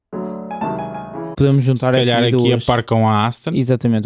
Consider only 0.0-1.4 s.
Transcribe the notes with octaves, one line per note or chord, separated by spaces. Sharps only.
D2 D3 F#3
G#5
C#2 C3 D#3 F#3 A5
G#5
G#5
C#3 E3